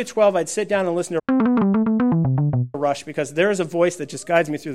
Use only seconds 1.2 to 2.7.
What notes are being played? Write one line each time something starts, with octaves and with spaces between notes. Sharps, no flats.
C4
A3
B3
A3
G3
A3
A3
B3
E3
C3
D3
B2